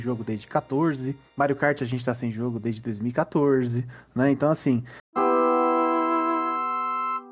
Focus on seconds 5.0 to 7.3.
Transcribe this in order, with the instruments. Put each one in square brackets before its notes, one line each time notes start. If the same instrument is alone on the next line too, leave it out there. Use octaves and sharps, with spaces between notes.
[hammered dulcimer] B3 G4 B4 [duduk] E4 [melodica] C6 E6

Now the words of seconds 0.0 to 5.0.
jogo desde 14. Mario Kart a gente tá sem jogo desde 2014, né? Então assim,